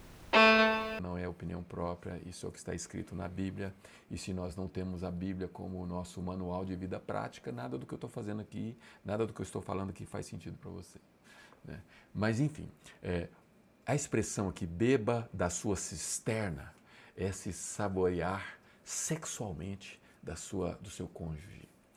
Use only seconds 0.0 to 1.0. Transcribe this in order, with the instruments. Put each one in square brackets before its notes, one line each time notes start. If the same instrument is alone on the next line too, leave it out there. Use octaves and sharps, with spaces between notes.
[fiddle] A3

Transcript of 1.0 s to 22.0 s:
não é opinião própria, isso é o que está escrito na Bíblia. E se nós não temos a Bíblia como o nosso manual de vida prática, nada do que eu estou fazendo aqui, nada do que eu estou falando aqui faz sentido para você. Né? Mas, enfim, é, a expressão aqui, beba da sua cisterna, é se saborear sexualmente da sua, do seu cônjuge.